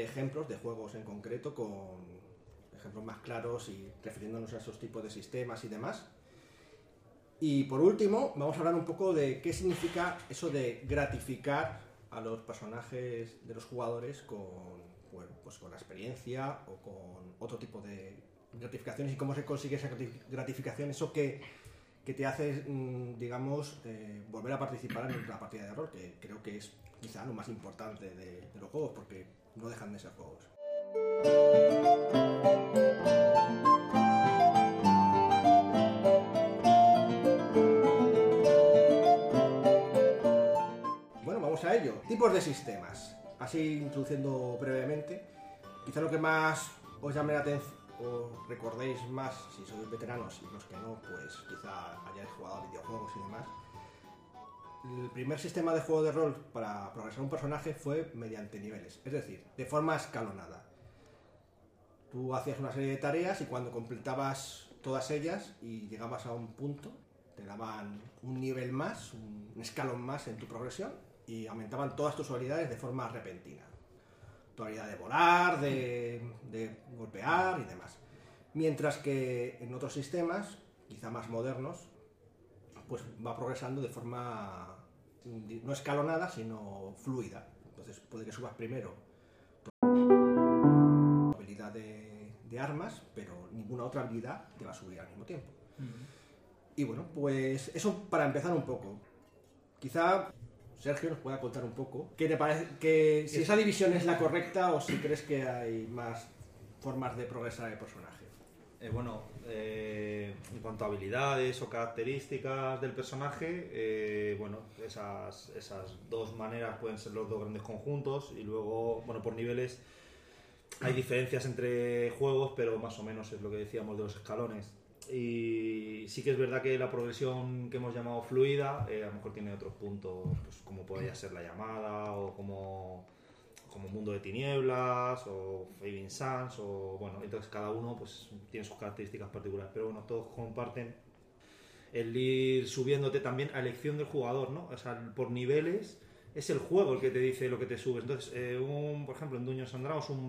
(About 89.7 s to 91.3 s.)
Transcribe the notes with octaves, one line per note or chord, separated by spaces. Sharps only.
B3
G4
E4
D3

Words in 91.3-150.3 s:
habilidad de, de armas, pero ninguna otra habilidad te va a subir al mismo tiempo. Y bueno, pues eso para empezar un poco. Quizá Sergio nos pueda contar un poco qué te parece, que si esa división es la correcta o si crees que hay más formas de progresar el personaje. Eh, bueno, eh, en cuanto a habilidades o características del personaje, eh, bueno, esas, esas dos maneras pueden ser los dos grandes conjuntos y luego, bueno, por niveles hay diferencias entre juegos, pero más o menos es lo que decíamos de los escalones. Y sí que es verdad que la progresión que hemos llamado fluida, eh, a lo mejor tiene otros puntos, pues como podría ser la llamada o como, como Mundo de Tinieblas o Fading Suns o bueno, entonces cada uno pues tiene sus características particulares, pero bueno, todos comparten el ir subiéndote también a elección del jugador, ¿no? O sea, por niveles es el juego el que te dice lo que te subes. Entonces, eh, un, por ejemplo, en Dungeons and Dragons, un